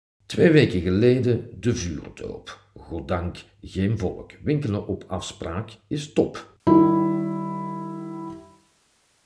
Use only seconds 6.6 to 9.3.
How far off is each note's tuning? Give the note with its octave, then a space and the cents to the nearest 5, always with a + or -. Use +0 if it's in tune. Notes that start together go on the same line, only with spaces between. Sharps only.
D#3 -30 G3 -25 E4 +0